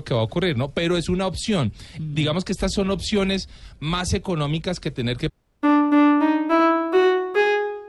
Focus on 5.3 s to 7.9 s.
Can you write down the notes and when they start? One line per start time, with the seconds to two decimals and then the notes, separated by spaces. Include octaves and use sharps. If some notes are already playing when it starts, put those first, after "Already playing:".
5.63 D4
5.92 D4
6.21 D#4
6.50 E4
6.93 F#4
7.35 G#4